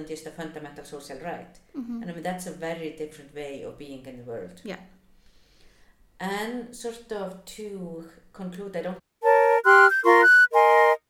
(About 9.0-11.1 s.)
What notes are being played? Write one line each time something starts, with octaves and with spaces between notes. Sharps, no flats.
A#4 C#5 A5
G4 C6 F6 F#6
G6
F4 A#4 C6 C#6
F#6
A#4 D#5 G#5 C6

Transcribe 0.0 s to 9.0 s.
just a fundamental social right. Mhm. And I mean, that's a very different way of being in the world. Yeah. And sort of to conclude, I don't